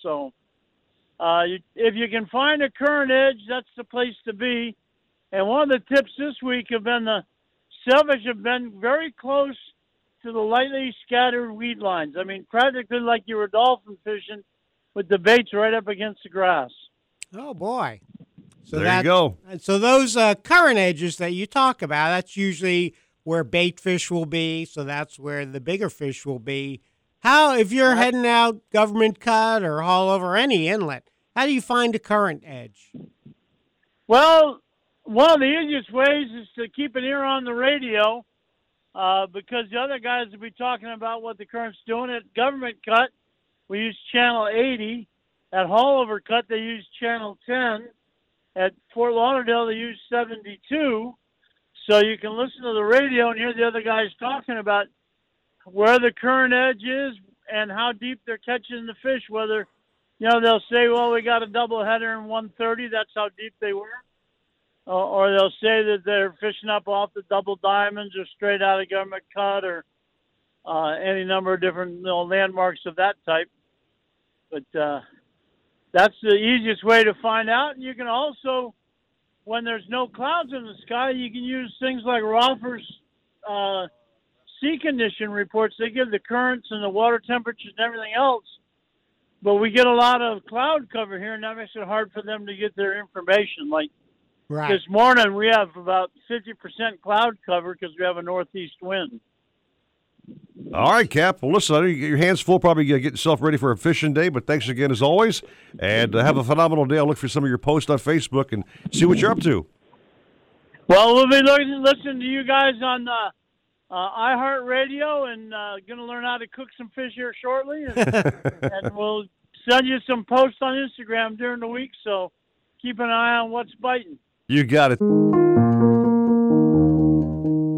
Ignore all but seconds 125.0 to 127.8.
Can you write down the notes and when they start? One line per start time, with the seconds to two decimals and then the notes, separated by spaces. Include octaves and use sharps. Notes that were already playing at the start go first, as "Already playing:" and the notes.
Already playing: G#3
125.09 D#3
125.33 F4
125.56 A#2
125.80 A#3
126.04 A#3
126.27 A#3
126.50 D#3
126.73 D#2
126.97 D#3
127.21 D#3
127.44 D#3